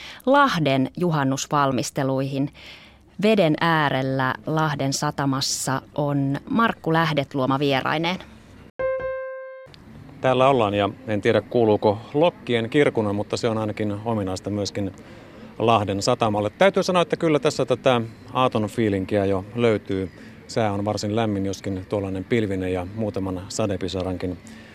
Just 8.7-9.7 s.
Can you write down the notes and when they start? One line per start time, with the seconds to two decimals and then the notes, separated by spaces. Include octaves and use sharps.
8.79 C5
9.00 C5